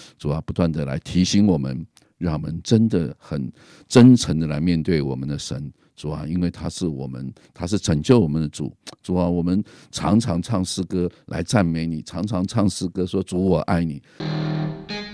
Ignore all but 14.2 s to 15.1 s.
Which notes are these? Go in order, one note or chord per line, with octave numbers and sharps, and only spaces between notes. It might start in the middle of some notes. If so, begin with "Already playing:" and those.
Already playing: D#3 G3
G#3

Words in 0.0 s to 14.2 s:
主啊，不断的来提醒我们。让我们真的很真诚的来面对我们的神，主啊，因为他是我们，他是拯救我们的主，主啊，我们常常唱诗歌来赞美你，常常唱诗歌说主我爱你，